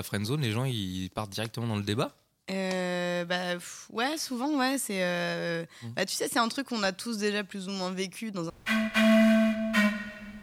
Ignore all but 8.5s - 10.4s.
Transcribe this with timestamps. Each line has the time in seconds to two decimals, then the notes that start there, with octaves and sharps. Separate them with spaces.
8.68 A3
8.94 A3
9.75 G#3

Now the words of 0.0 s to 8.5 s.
la friend zone, les gens ils partent directement dans le débat? Euh, bah, pff, ouais, souvent, ouais, c'est. euh, Mm. bah, tu sais, c'est un truc qu'on a tous déjà plus ou moins vécu dans